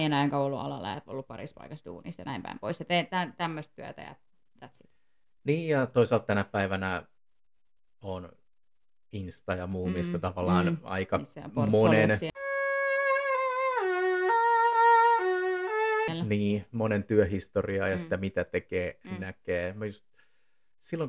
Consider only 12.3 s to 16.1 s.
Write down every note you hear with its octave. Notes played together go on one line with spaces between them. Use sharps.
C#5
C5
F#4
A#4
A#4
F#4
A4